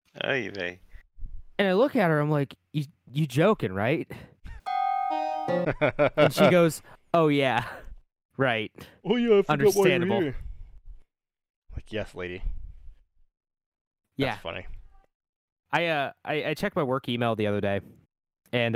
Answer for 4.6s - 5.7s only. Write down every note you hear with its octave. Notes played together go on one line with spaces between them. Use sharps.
F#5 G5 D#6
D#4
F3 C#4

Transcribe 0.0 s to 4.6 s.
Oy vey. and I look at her. I'm like, "You you joking, right?"